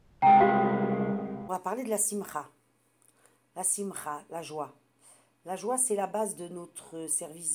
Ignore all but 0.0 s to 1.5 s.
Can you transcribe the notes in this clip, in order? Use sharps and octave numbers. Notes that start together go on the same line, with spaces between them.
C2 G#3 G5 A#5
F#4 G4 F5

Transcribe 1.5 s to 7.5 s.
va parler de la simcha. La simcha, la joie. La joie, c'est la base de notre service